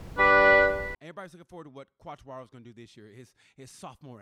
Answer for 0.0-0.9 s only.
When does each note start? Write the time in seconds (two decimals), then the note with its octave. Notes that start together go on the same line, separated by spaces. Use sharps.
0.17 G3 D4 B4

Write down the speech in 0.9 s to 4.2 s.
Everybody's looking forward to what Quartararo is going to do this year, his his sophomore